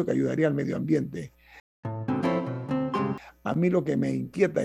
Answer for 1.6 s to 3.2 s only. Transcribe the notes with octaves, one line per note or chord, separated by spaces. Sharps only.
A2
G#2 B2 D3 C4
F3 C4 E4 A4 C5 C#5
B2
D2 C4
B1 G2 C#3 G#3 G4 C6